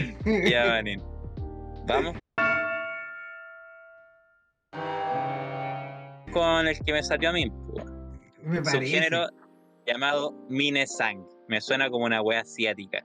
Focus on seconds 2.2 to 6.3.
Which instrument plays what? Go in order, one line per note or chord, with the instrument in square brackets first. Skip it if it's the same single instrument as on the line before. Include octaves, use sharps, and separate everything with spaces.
[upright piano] E5 C#6 F6 A6 C#7 E7
[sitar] G2 D#3 E3
[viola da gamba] C#3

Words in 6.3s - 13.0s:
con el que me salió a mí. Me parece. Subgénero llamado Minesang. Me suena como una wea asiática.